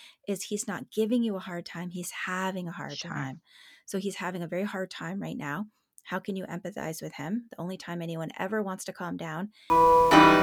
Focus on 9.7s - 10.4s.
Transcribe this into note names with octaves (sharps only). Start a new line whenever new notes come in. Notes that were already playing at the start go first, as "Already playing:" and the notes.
Already playing: E3 B4
F#2 E3 G3 D#4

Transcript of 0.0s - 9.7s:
is he's not giving you a hard time, he's having a hard sure. time. So he's having a very hard time right now. How can you empathize with him? The only time anyone ever wants to calm down